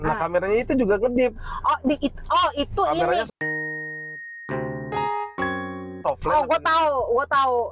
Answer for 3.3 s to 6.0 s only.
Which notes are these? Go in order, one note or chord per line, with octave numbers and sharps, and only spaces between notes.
D#3 A#6
D2 C3 C4
G#4 G#5 A#5
F#2 C4 C#6 G#6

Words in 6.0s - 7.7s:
oh, gue apa tahu, gue tahu.